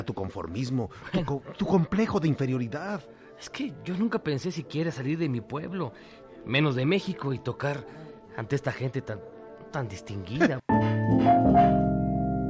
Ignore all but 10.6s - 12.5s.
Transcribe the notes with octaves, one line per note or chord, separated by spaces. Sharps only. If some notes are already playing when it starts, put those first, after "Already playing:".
A2 A3 D4 A5
A#2 F3 A3 C4 D#4
F5
C2 C3 D#3 A3 D#5
F5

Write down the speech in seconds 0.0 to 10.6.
tu conformismo, tu, co- tu complejo de inferioridad. Es que yo nunca pensé siquiera salir de mi pueblo, menos de México, y tocar ante esta gente tan, tan distinguida.